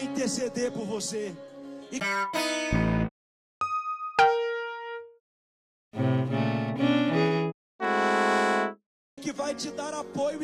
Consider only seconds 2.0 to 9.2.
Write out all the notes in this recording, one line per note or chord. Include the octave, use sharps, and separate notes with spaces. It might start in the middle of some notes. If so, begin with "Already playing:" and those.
G3
B3 D#4 E4
A1
D#6
A#4 G5 F6
A2 C3
A#2 C#3 A3
B2 C#4 D4
E3 G#4
G#3 A3 C4 E4 F#4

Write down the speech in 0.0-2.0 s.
interceder por você e